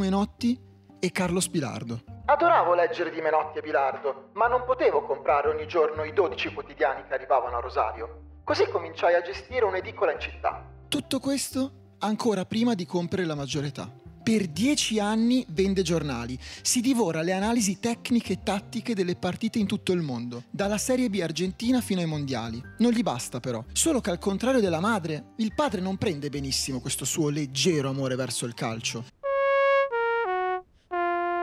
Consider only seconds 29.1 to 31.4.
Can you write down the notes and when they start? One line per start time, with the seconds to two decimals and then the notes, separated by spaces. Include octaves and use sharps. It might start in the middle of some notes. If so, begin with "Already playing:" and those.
29.24 C#5
29.92 A#4
30.25 F#4
30.93 F4